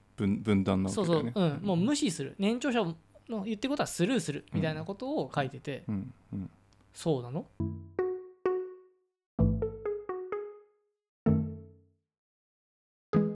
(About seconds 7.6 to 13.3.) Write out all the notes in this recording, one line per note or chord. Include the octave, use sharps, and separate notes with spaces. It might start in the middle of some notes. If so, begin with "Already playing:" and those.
Already playing: F#2 D#3 A3 E4
F#4
F#4
A1 G#2 E3 A3
A4
G#4
F#4
G#4
F#2 D#3 A3 A4
E3 G#3 G#4